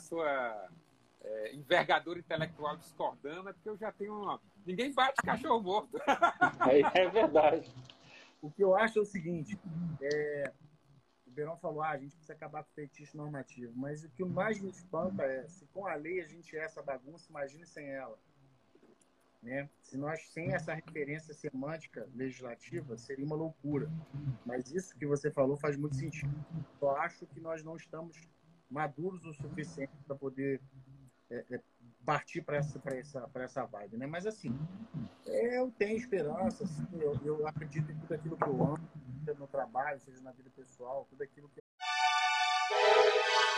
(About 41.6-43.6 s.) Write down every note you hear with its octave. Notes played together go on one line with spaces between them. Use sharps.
F#5 A5 D6
G#4 A4 B4 D#5 E5 G5
A5 B5 C#6 D#6 F#6 G6